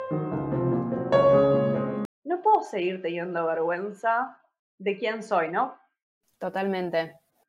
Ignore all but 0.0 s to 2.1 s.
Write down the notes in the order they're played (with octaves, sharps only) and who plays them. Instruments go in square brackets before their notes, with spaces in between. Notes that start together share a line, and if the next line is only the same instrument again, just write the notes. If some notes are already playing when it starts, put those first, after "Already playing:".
Already playing: [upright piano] C5
D#3 F#3
C#2
C3 F3 C4
A#2
F#3 C4
C#2 C#5
C#3 G#3
A#2
G#3 C4